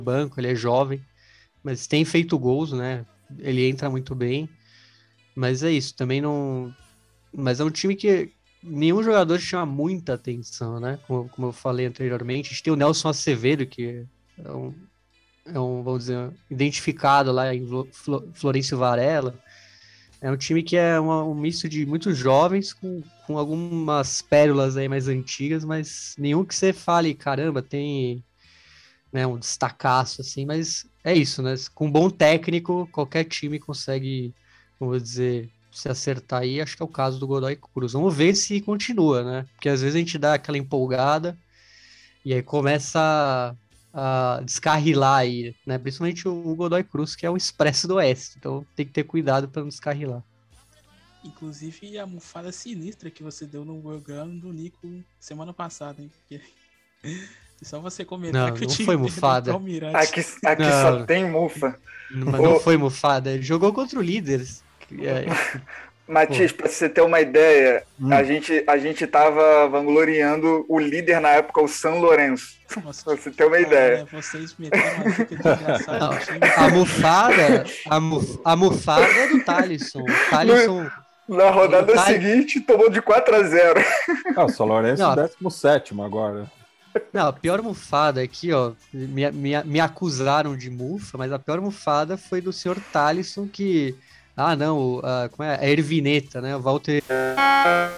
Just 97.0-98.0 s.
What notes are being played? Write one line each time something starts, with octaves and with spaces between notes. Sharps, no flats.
C3
C#4
F3